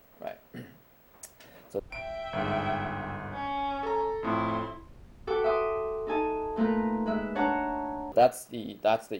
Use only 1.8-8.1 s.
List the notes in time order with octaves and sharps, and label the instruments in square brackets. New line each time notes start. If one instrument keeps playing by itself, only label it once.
[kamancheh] E5 G5 [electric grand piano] D7
[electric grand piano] G1 G#2
[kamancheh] C#4
[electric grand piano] A4 A#5
[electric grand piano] F2 A2 [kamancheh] E4 C6
[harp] F#4 A4 B4 G5 D6
E5 G5 C6 D6 D#6
D#4 A4 G#5 A5
A#2 A3 A#4 B4 A#5
G#3 B4 E5
D4 C#5 F#5 A5 A#5